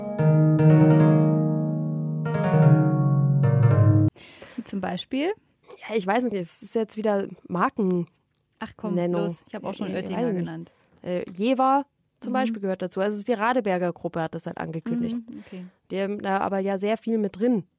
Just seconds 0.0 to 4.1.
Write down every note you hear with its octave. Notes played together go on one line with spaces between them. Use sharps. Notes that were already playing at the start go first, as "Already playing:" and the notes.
Already playing: G#3 A#3
D#3
D#3
F#3
D#3
A#3
G#3
A#3
G#3
F#3
D#3
C#3
A#2
A#2
G#2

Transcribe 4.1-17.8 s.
Zum Beispiel? Ja, ich weiß nicht, es ist jetzt wieder Marken. Ach komm, Nennung. los. Ich habe auch schon weiß Oettinger genannt. Äh, Jever Mhm. zum Beispiel gehört dazu. Also die Radeberger Gruppe hat das halt angekündigt. Okay. Die haben da aber ja sehr viel mit drin.